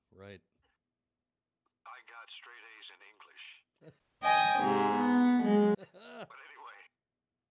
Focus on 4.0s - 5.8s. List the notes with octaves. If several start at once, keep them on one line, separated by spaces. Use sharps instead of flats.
D#5 G5 G#5
G#2 C3
B3
F#3 G#3